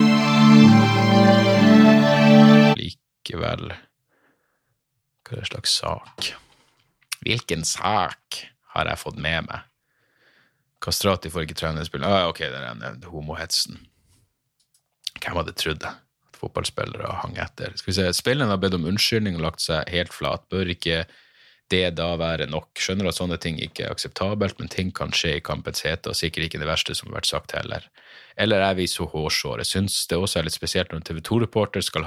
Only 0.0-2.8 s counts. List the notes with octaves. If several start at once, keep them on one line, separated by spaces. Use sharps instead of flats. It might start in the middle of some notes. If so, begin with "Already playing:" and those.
Already playing: D3 A3 C6 E6
A5 D6
A2 G3 G5 C6
D5 G5
D3 A3 E5 A5
D5 G5